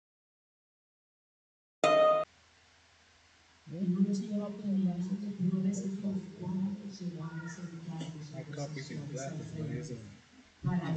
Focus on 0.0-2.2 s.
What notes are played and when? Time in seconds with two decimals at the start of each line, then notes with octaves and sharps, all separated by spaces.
1.84 D#5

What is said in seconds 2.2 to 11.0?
En una sola oportunidad nosotros cuánto se van a para